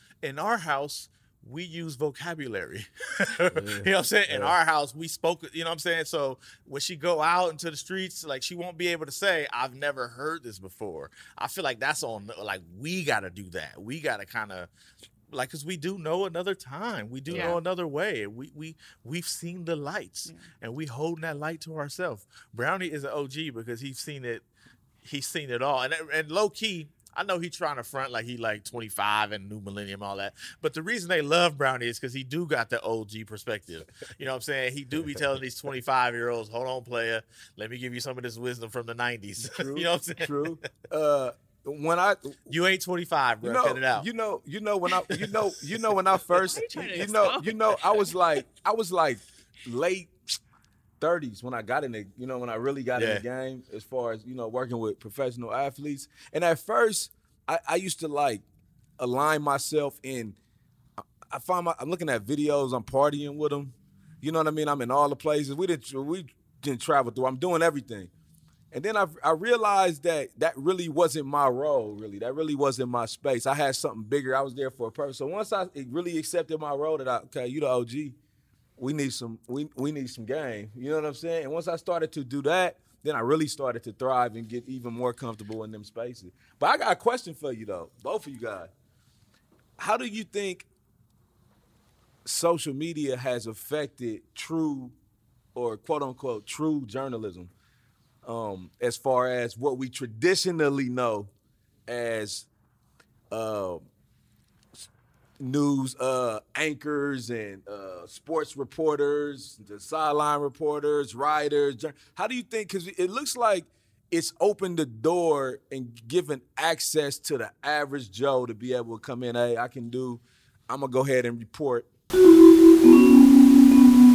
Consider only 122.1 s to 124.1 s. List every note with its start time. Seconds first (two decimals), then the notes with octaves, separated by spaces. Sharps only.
122.13 F#4
122.25 E4
122.34 F#4
122.84 B3
122.93 C#4
123.72 B3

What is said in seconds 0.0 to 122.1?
In our house we use vocabulary. You know what i'm saying? In our house we spoke you know what i'm saying? So when she go out into the streets like she won't be able to say i've never heard this before. I feel like that's on like we gotta do that. We gotta kind of like because we do know another time we do Yeah. know another way we we we've seen the lights and we holding that light to ourselves brownie is an og because he's seen it he's seen it all and and low key I know he trying to front like he like 25 and new millennium all that. But the reason they love Brownie is because he do got the OG perspective. You know what I'm saying? He do be telling these 25 year olds, hold on, player, let me give you some of this wisdom from the 90s. True. you know what I'm saying? True. Uh, when I You ain't 25, bro. you know, Cut it out. you know, you know when I, you know, you know when I first, you you know, you know, I was like, I was like late thirties when I got in the, you know, when I really got in the game as far as you know working with professional athletes. And at first, I, I used to like align myself in. I- I find my, I'm looking at videos. I'm partying with them. You know what I mean? I'm in all the places. We didn't we didn't travel through. I'm doing everything. And then I, I realized that that really wasn't my role, really. That really wasn't my space. I had something bigger. I was there for a purpose. So once I really accepted my role that I, okay, you the OG, we need some we, we need some game. You know what I'm saying? And once I started to do that, then I really started to thrive and get even more comfortable in them spaces. But I got a question for you though, both of you guys. How do you think social media has affected true or quote unquote true journalism um, as far as what we traditionally know as uh, news uh, anchors and uh, sports reporters, the sideline reporters, writers. How do you think? Because it looks like it's opened the door and given access to the average Joe to be able to come in. Hey, I can do. I'm gonna go ahead and report.